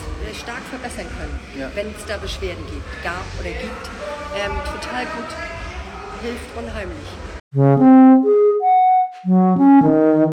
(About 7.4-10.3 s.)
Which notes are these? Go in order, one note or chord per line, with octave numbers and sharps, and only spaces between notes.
C#3
C4
G#4
F#5
F#3
C#4
D#3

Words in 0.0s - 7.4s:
äh, stark verbessern können, Ja. wenn es da Beschwerden gibt, gab oder gibt. Ähm, total gut, hilft unheimlich.